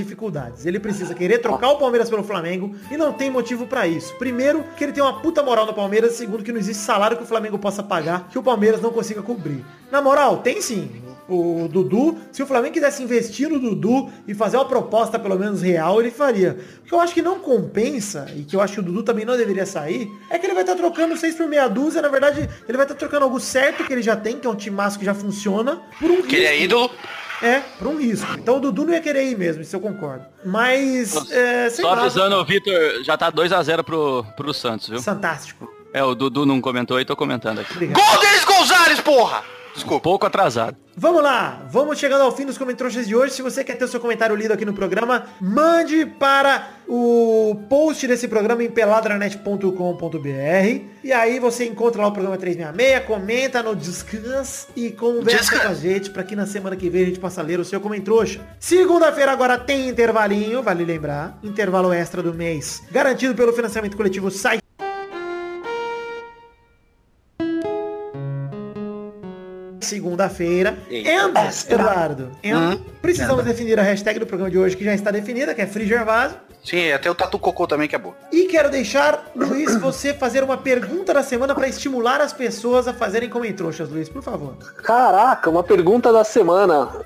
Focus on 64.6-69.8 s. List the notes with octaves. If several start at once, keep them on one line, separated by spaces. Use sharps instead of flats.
G4
F4
A#4
E4
G#4
C#3
G#3
G#3
F#3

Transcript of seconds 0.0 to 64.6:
dificuldades. Ele precisa querer trocar o Palmeiras pelo Flamengo e não tem motivo pra isso. Primeiro, que ele tem uma puta moral no Palmeiras. Segundo, que não existe salário que o Flamengo possa pagar que o Palmeiras não consiga cobrir. Na moral, tem sim. O Dudu, se o Flamengo quisesse investir no Dudu e fazer uma proposta pelo menos real, ele faria. O que eu acho que não compensa, e que eu acho que o Dudu também não deveria sair, é que ele vai estar trocando 6 por meia dúzia, na verdade, ele vai estar trocando algo certo que ele já tem, que é um timaço que já funciona, por um Que ele é ídolo. É, por um risco. Então o Dudu não ia querer ir mesmo, isso eu concordo. Mas, é, sei Só avisando, o Vitor já tá 2x0 pro, pro Santos, viu? Fantástico. É, o Dudu não comentou aí, tô comentando aqui. Obrigado. Gol deles Gonzalez, porra! Desculpa. Pouco atrasado. Vamos lá, vamos chegando ao fim dos comentários de hoje. Se você quer ter o seu comentário lido aqui no programa, mande para o post desse programa em peladranet.com.br e aí você encontra lá o programa 366, comenta no Discuss e conversa Discuss. com a gente pra que na semana que vem a gente possa ler o seu comentrouxa. Segunda-feira agora tem intervalinho, vale lembrar, intervalo extra do mês, garantido pelo financiamento coletivo, sai